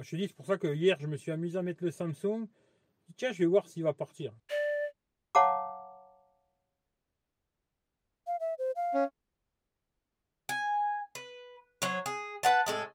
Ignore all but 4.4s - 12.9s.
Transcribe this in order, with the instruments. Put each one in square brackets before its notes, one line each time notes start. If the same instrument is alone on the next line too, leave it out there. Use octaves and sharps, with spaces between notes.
[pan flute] D5
[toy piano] C#5 F5 F#5 A5 A#5 D6
[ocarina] F5
E5
C5
F5
[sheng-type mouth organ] C#4
[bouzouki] G#5
B4
F#3 C5 C#5
G#4
B4 F#5 A5
A2 G#3 A4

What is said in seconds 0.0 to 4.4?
Je te dis, c'est pour ça que hier je me suis amusé à mettre le Samsung. Tiens, je vais voir s'il va partir.